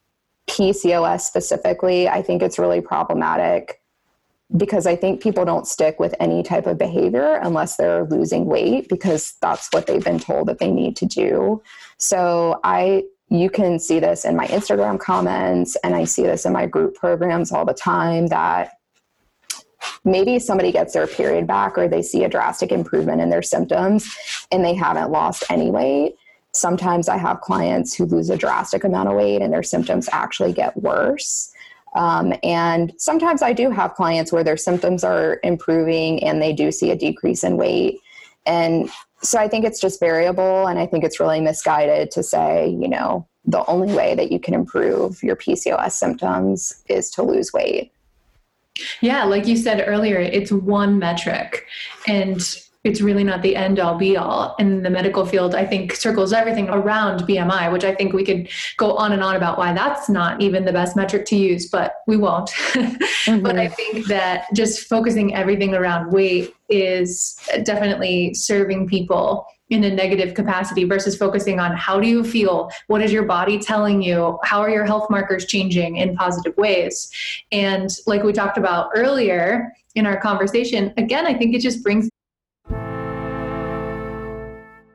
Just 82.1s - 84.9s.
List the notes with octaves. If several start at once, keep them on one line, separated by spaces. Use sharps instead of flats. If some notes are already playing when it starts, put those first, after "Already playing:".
A1 C3 E3 A3 C4 A4